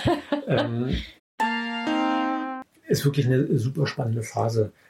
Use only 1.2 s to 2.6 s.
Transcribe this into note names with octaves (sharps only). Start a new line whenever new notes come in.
A#3 F5 A5
C4 D#4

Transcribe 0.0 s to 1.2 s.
ähm,